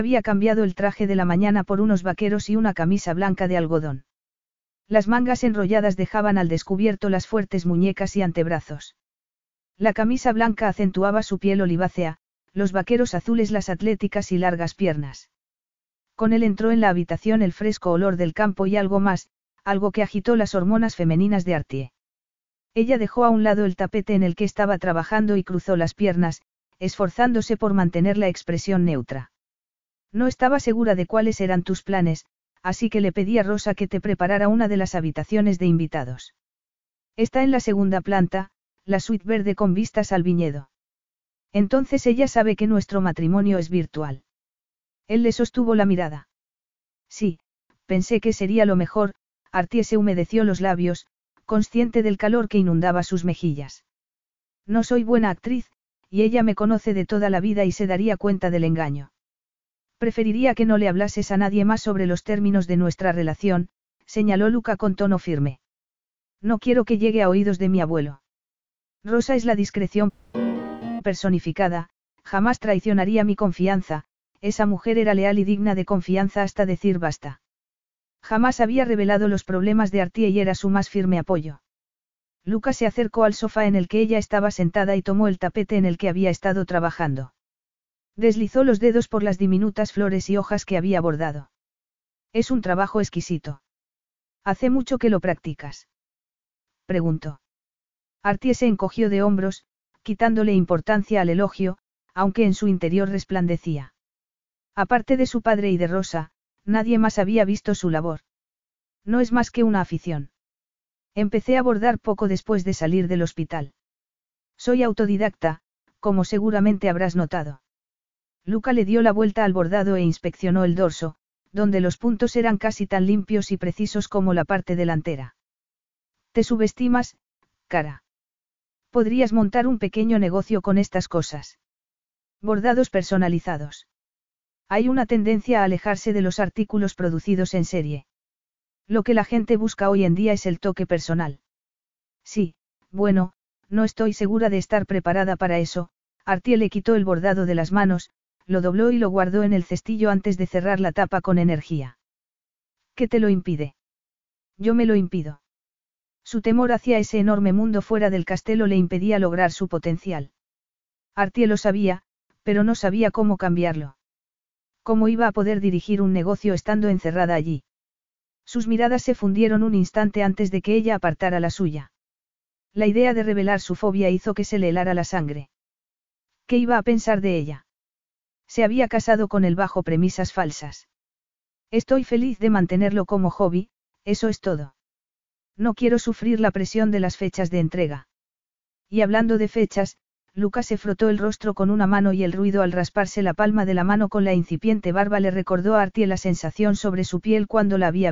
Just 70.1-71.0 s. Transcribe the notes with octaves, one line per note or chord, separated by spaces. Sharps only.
G3 A#3 D4 F#4 B4 C5
D#4 G4
A#3 E4 F5